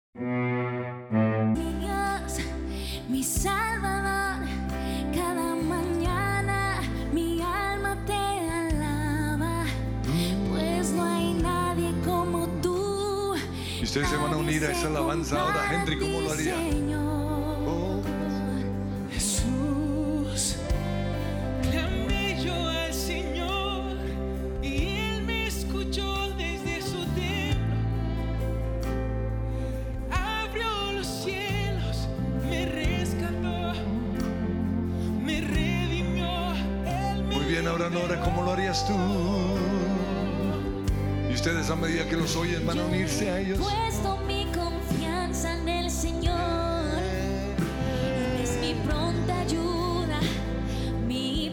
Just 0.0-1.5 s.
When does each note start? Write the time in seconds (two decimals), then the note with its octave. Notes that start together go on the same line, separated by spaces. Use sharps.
0.19 B2
1.12 A2